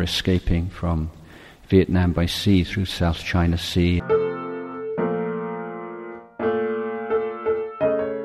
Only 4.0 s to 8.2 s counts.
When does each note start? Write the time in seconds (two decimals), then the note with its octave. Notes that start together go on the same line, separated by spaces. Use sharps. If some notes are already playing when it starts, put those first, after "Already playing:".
Already playing: C3 F3 A#3
4.09 A4
4.98 A#2 F3 A3 A#4
6.39 A#2 A3
7.10 A4
7.46 A4
7.81 C#3 A3 D#5
7.99 C#5